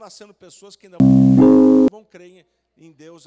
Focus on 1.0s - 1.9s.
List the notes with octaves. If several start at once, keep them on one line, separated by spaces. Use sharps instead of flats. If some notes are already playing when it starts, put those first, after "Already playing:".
Already playing: C3 G3 C4
C4 D#4 G#4 C5